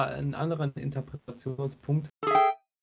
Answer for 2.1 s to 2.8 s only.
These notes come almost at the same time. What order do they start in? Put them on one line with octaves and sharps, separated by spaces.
A4 G#4 E5 G5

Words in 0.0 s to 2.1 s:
einen anderen Interpretationspunkt,